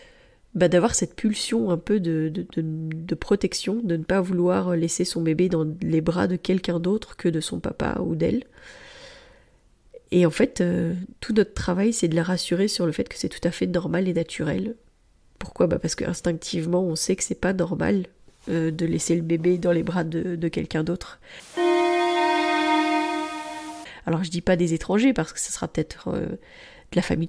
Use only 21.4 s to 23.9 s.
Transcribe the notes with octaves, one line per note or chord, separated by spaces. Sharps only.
D#4 F4 F5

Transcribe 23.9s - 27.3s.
Alors je dis pas des étrangers, parce que ce sera peut-être euh, de la famille